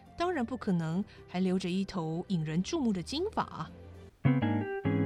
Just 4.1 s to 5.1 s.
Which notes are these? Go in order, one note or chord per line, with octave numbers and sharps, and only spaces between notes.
C#3 B3 C4
G#2 A#3 D4 D#4 G#5
G4
G#2 E3 C4 C#4 G#4